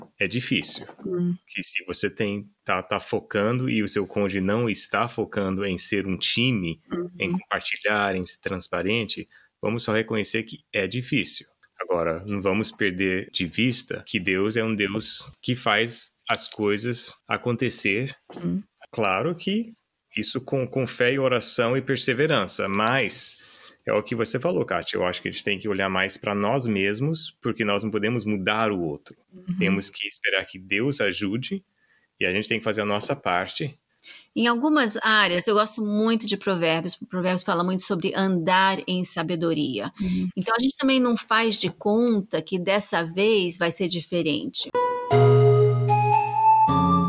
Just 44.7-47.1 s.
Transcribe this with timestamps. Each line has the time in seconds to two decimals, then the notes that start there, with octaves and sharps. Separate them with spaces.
44.75 B4
45.11 B2 G#4 F5
45.89 G#5
46.11 A5
46.68 F2 C#3 D6